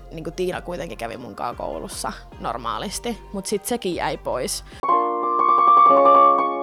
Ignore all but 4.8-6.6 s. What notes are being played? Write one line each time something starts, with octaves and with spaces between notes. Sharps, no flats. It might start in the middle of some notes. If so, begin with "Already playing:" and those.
C#6
A#3 D4 F4 C6
D6
C#6
D6
C#6
D6
C#6
G#3 C#4 F4 D6
C#6
D6
C#6
C#6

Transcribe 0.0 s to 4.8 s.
Niinku Tiina kuitenkin kävi mun koulussa normaalisti, mutta sitten sekin jäi pois.